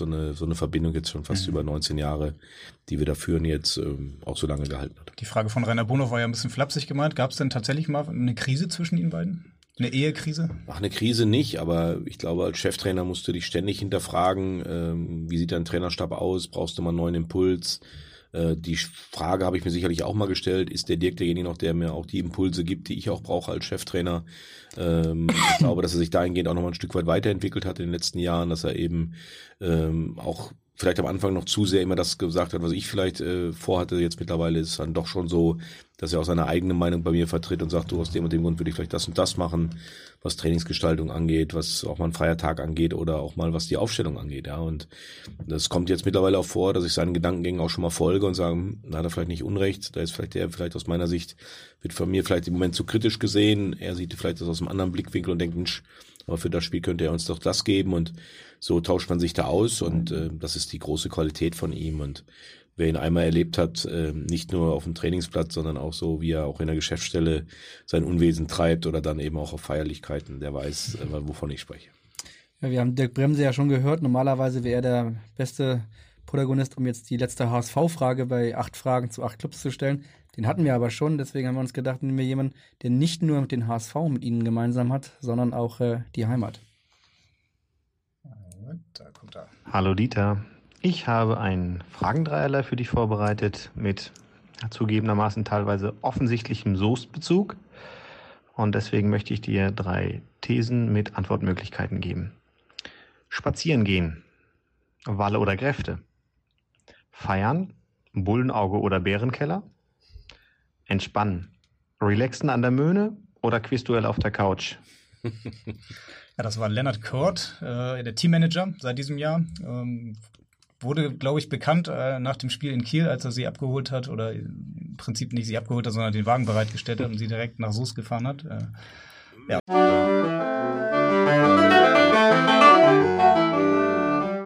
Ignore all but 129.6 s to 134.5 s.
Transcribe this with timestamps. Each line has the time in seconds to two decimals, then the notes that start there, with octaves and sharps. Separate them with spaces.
129.69 F#3 D4
129.86 F#2
130.03 G3
130.21 E3
130.38 A3 C4
130.56 B2
130.74 A3
130.91 D2 D4
131.08 G3
131.25 D3
131.43 G2 D4
131.56 E4
131.60 A3
131.69 F#4
131.77 E3 C4
131.95 F#2 D4
132.12 A3
132.29 E3 C4
132.47 A3 C4
132.60 D4
132.65 F#3
132.73 E4
132.81 D3 G4
132.99 F#2
133.16 A3 F#4
133.34 E3 E4
133.51 G2 D4
133.69 A3
133.86 F#3
134.03 D2
134.21 G3